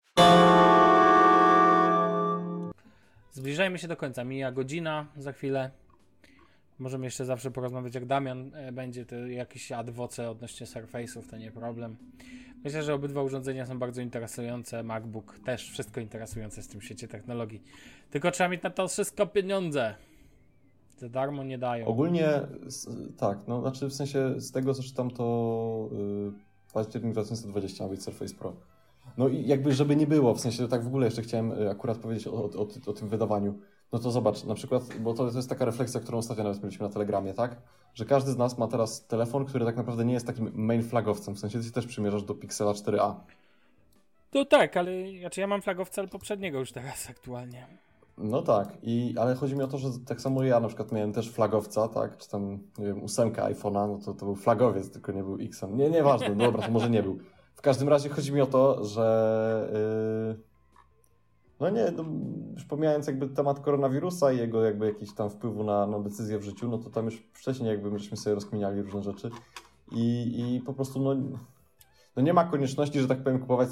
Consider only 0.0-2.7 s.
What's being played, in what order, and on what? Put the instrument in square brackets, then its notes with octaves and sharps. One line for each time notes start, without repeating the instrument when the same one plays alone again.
[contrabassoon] G#2 [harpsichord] F3 [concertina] A3 E4 F#4 [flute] D6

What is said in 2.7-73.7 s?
Zbliżajmy się do końca. Mija godzina za chwilę. Możemy jeszcze zawsze porozmawiać, jak Damian e, będzie, to jakieś adwoce odnośnie Surface'ów, to nie problem. Myślę, że obydwa urządzenia są bardzo interesujące. MacBook też wszystko interesujące w tym świecie technologii. Tylko trzeba mieć na to wszystko pieniądze. Za darmo nie dają. Ogólnie tak, no znaczy w sensie z tego co czytam to yy, październik 2020 ma być Surface Pro. No i jakby żeby nie było, w sensie tak w ogóle jeszcze chciałem y, akurat powiedzieć o, o, o, o tym wydawaniu. No to zobacz, na przykład, bo to, to jest taka refleksja, którą ostatnio nawet mieliśmy na Telegramie, tak? Że każdy z nas ma teraz telefon, który tak naprawdę nie jest takim main flagowcem, w sensie ty też przymierzasz do Pixela 4a. To tak, ale znaczy ja mam flagowca poprzedniego już teraz aktualnie. No tak, i, ale chodzi mi o to, że tak samo ja na przykład miałem też flagowca, tak, czy tam, nie wiem, ósemkę iPhone'a, no to, to był flagowiec, tylko nie był X-em. Nie, nieważne, no dobra, to może nie był. W każdym razie chodzi mi o to, że yy, no nie, no, już pomijając jakby temat koronawirusa i jego jakby jakiś tam wpływu na, na decyzję w życiu, no to tam już wcześniej jakby myśmy sobie rozkminiali różne rzeczy i, i po prostu no, no nie ma konieczności, że tak powiem, kupować